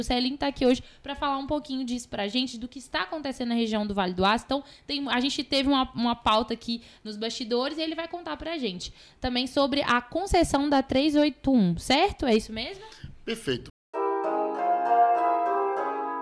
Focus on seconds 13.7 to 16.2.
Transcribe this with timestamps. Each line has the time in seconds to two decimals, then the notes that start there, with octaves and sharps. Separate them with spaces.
13.93 E4 G4 A#4 E5
14.24 G#3 C#4 E4 G#4
14.54 C#4 F4 C5
14.85 A#3 F4 C5 F5
15.15 E4 G#4 C5 E5
15.46 C4 G4 C5
15.76 C#4 E4 G#4 C#5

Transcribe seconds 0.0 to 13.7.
Celinho está aqui hoje para falar um pouquinho disso pra gente, do que está acontecendo na região do Vale do Aço. Então, tem, a gente teve uma, uma pauta aqui nos bastidores e ele vai contar pra gente também sobre a concessão da 381, certo? É isso mesmo? Perfeito,